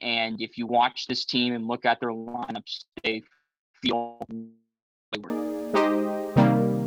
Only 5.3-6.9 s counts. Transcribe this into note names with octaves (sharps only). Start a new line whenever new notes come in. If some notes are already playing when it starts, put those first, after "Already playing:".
Already playing: A#3 D#4 G#4 D5
G#3 D#4 G4 C5 D#5
C3 D#3 G3 A#3